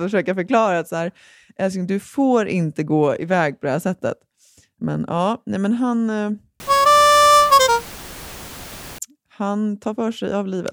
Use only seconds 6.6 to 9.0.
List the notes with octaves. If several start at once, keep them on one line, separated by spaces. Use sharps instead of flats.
C#5
D5
C#5
C5
A#4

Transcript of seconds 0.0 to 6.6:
Så försöka förklara att så här, älskling, du får inte gå iväg på det här sättet. Men ja, nej, men han, eh,